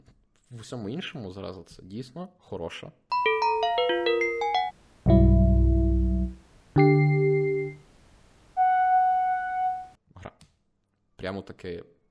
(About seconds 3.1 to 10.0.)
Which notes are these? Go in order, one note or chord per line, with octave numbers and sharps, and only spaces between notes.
B5
A4
A#5
F5
B4
F4
A#4
C7
G#5
F#5
B1 G2 F#3 E4
D3 G4 C7
F#5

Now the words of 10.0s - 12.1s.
гра. Прямо таки